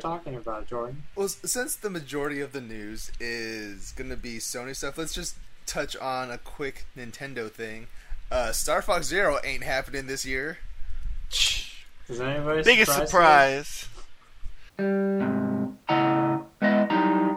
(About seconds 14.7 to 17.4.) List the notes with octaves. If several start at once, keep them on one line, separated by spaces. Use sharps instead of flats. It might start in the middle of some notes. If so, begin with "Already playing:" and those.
G3
C2 G#2 C3
A2 C#3 E4 D#5 F#5 A#5
G#3 B3 E4 D#5
F#3 G3 D#4 E4 A#5